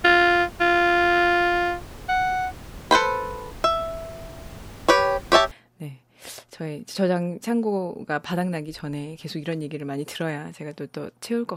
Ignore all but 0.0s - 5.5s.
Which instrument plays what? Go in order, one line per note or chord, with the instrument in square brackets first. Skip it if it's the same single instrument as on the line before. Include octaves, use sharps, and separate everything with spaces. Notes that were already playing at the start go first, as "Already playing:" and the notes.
[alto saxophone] F4
F4
F#5
[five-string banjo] A4 B4 C5 B5
E5
G4 B4 C#5
G4 C#5 E5 A5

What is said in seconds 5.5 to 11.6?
네. 저희 저장 창고가 바닥나기 전에 계속 이런 얘기를 많이 들어야 제가 또, 또 채울 것